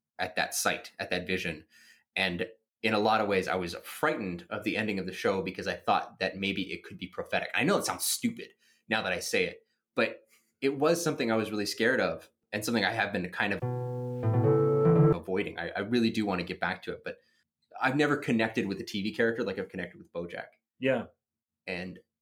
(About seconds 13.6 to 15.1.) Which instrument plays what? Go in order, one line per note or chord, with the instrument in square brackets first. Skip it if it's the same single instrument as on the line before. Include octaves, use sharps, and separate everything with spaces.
[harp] B2
A2
B2
[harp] C#3 [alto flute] A4
[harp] E3
D3